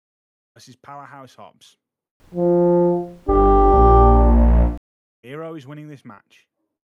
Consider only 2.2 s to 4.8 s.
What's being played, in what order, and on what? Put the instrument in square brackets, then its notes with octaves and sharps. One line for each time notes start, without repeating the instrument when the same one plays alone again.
[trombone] F3
[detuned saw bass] G1 [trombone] D4 [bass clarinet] G4
[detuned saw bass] A#1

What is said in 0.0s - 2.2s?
versus Powerhouse Hobbs.